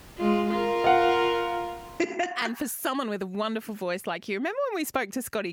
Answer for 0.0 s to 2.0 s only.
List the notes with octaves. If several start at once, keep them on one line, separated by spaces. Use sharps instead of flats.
G#3 F4
F4 A#4
F5 F#5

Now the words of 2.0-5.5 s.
and for someone with a wonderful voice like you, remember when we spoke to Scotty